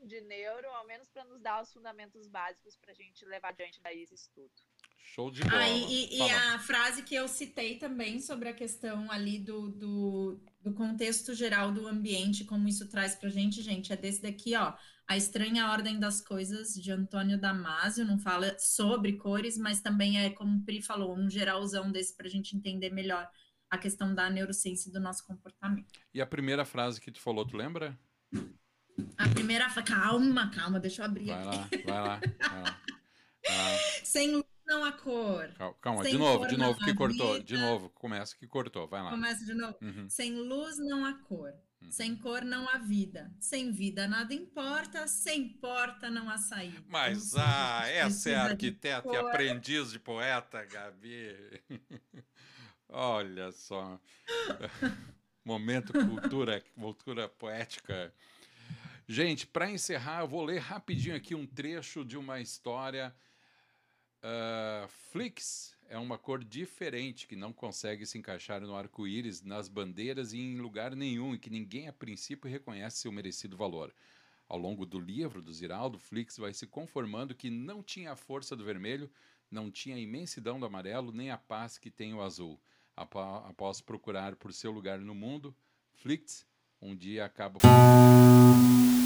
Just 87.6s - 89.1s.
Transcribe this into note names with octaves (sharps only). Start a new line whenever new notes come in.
B2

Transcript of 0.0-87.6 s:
de neuro, ao menos para nos dar os fundamentos básicos para a gente levar adiante daí esse estudo. Show de bola. Ah, e, e a frase que eu citei também sobre a questão ali do, do, do contexto geral do ambiente, como isso traz para a gente, gente, é desse daqui, ó. A Estranha Ordem das Coisas, de Antônio Damasio, não fala sobre cores, mas também é, como o Pri falou, um geralzão desse para a gente entender melhor a questão da neurociência do nosso comportamento. E a primeira frase que tu falou, tu lembra? A primeira, calma, calma, deixa eu abrir vai aqui. Lá, vai lá, vai lá. Vai lá. Sem não a cor. Calma, calma de novo, de novo, que cortou. Vida. De novo, começa que cortou, vai lá. Começa de novo. Uhum. Sem luz não há cor. Uhum. Sem cor não há vida. Sem vida nada importa. Sem porta não há saída. Mas, ah, essa é a arquiteta e aprendiz de poeta, Gabi. Olha só. Momento cultura, cultura poética. Gente, para encerrar, eu vou ler rapidinho aqui um trecho de uma história Uh, Flix é uma cor diferente que não consegue se encaixar no arco-íris, nas bandeiras e em lugar nenhum e que ninguém a princípio reconhece seu merecido valor. Ao longo do livro do Ziraldo, Flix vai se conformando que não tinha a força do vermelho, não tinha a imensidão do amarelo, nem a paz que tem o azul. Após procurar por seu lugar no mundo, Flix um dia acaba